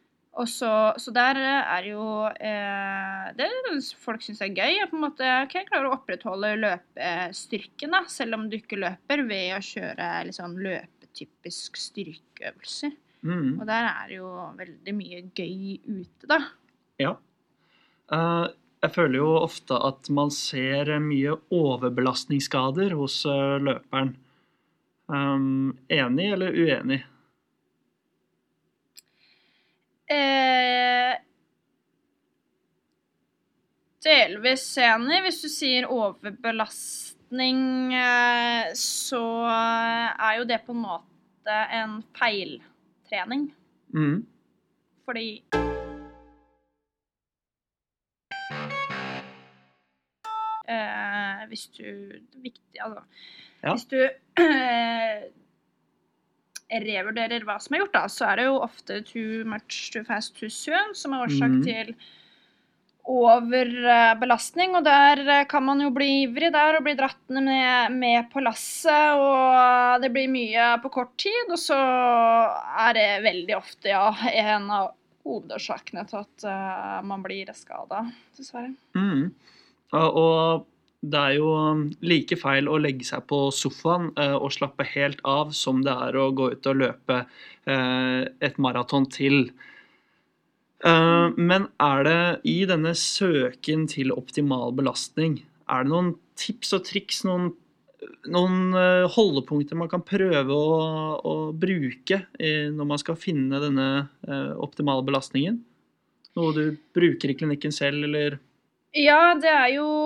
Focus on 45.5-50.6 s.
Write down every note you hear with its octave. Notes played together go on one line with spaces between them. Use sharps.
A#1 D4 A4 C5 G#5 G#6
G5
D2
C#5
C2
A4